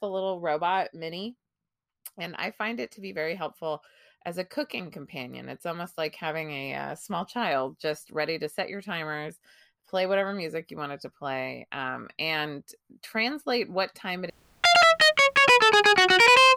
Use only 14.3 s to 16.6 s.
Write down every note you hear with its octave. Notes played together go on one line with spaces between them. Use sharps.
F5
F5
E5
D#5
C#5
C#5
B4
A4
G#4
G#4
F#4
F#4
A#4
B4
C5